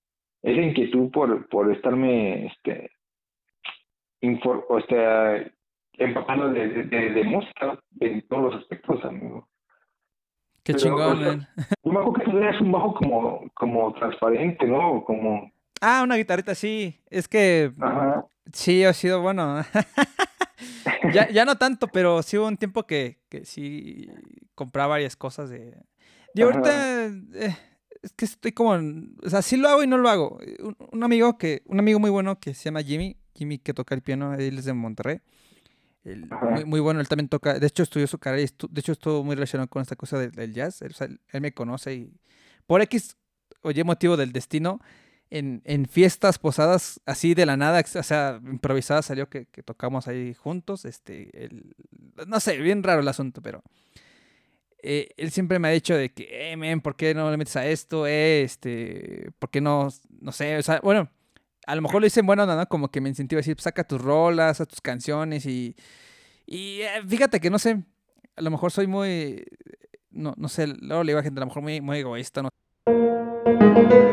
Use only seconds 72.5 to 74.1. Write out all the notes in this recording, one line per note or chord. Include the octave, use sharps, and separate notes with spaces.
A#3
A#3
G#3
A#3
B3